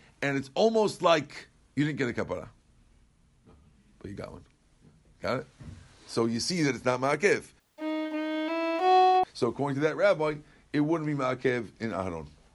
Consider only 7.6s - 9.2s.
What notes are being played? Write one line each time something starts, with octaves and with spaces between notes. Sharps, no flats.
D#4
D#4
E4
F#4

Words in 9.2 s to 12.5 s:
So according to that rabbi, it wouldn't be Ma'akev in Aharon.